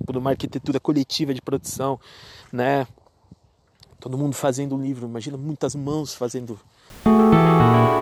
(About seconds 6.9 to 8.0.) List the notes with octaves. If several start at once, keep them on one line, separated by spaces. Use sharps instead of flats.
A3 F#4 G#4
G4 A4
E3 G4 A4
F#4 G#4
A#2 E4 F#4
D4 E4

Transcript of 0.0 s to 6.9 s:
por uma arquitetura coletiva de produção, né? todo mundo fazendo um livro, imagina muitas mãos fazendo,